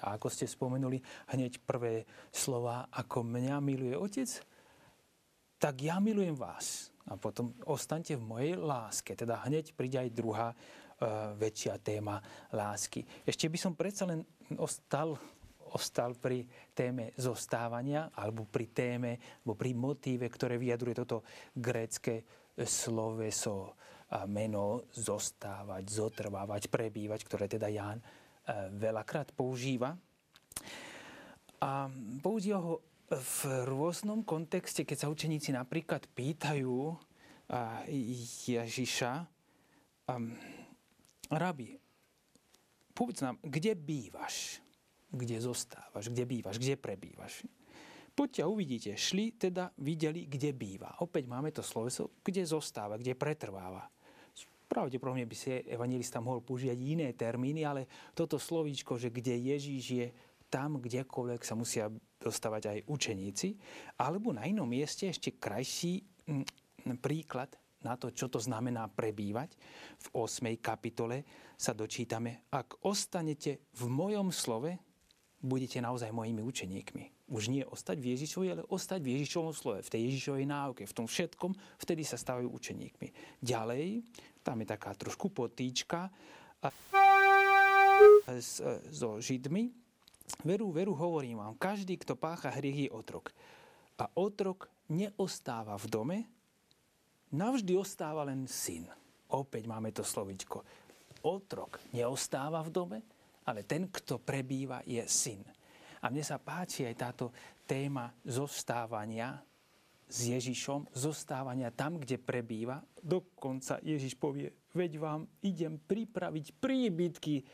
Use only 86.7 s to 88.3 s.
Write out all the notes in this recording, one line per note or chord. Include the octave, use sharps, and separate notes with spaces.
G4 G5
G#4